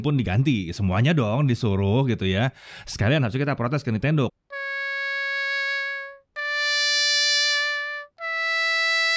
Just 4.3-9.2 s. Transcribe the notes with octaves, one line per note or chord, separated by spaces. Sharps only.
C#5
D5
E5